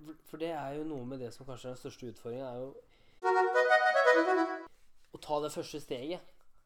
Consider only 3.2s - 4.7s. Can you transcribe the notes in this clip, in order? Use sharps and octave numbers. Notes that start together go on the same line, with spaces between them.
F#4 A#4
F#4 A#4
B4 D#5
D#5 F#5
D#5 F#5
C#5 E5
B4 D#5
E4
F#4
E4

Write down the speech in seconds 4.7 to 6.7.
å ta det første steget.